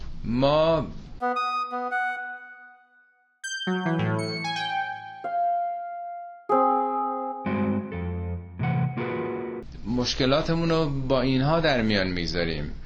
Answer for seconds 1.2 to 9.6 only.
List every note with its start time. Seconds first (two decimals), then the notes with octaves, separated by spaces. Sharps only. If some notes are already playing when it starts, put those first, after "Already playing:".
1.21 B3
1.36 D#6
1.72 B3
1.91 F#5
3.44 G6
3.67 F#3
3.85 E3
3.99 A2
4.18 C#7
4.44 G#5
4.56 G5
5.24 F5
6.49 C4 G#4
7.46 G2 G#3 C4 F#4 C5
7.92 F2 A4
8.59 A2 C3 E3 F#5
8.97 A#3 F4 F#4 G#4 A#4 B4